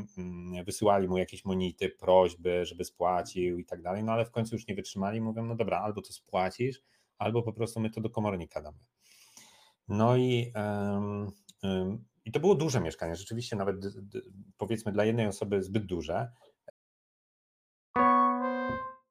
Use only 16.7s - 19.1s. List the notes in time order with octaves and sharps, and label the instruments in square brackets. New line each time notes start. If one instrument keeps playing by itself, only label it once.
[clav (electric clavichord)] B3 C#5 [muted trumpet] C#6
[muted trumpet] C5